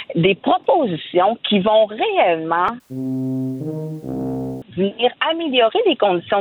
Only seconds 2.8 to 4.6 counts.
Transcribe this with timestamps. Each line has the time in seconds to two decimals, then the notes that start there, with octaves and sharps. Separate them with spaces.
2.90 C3
3.60 D#3
4.03 C2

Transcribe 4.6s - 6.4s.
venir améliorer les conditions